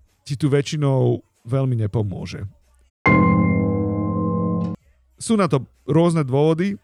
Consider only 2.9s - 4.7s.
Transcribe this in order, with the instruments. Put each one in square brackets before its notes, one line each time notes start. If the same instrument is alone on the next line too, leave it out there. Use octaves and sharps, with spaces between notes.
[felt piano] F1 G#2 C4 C6 C7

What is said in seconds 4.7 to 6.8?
Sú na to rôzne dôvody,